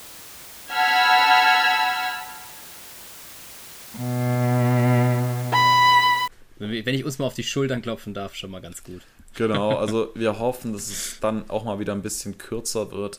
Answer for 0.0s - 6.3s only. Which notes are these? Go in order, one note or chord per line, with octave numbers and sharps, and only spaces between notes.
F#5 A5 B5 E6 F6 G#6
B2
B5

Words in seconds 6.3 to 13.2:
wenn ich uns mal auf die Schultern klopfen darf, schon mal ganz gut. Genau, also wir hoffen, dass es dann auch mal wieder ein bisschen kürzer wird.